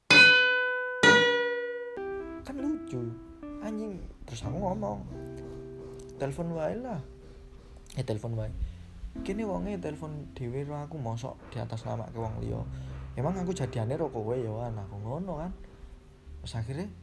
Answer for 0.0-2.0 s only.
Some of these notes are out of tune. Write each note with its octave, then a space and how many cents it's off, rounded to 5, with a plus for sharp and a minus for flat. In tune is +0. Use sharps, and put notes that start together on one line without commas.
B4 +25
B4 -35